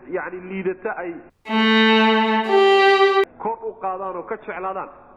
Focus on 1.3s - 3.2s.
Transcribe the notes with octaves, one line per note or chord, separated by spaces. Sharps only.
A3
G4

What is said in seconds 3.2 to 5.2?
kor u qaadaan oo ka jeclaadaan